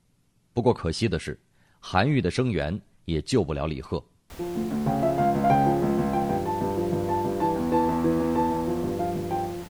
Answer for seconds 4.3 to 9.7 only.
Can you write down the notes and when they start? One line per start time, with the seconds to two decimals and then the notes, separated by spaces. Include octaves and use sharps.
4.39 F3
4.55 D2
4.71 D2
4.86 C#3 G5
5.02 F3 E5
5.18 C#2 F5
5.35 C#2
5.44 F5
5.50 C#3 G5
5.66 F3
5.82 C#2
5.98 C#2
6.13 F3 G5
6.29 G2 G5
6.46 F3 A5
6.61 G2
6.77 F3
6.93 G2
7.09 F3 A5
7.25 G2
7.40 E3 A5
7.56 E2
7.72 E3 A5
7.88 E2
8.04 E3
8.20 E2
8.35 E3 A5
8.51 E2
8.67 F3
8.83 G2
8.99 F3 F5
9.15 G2
9.31 F3 G5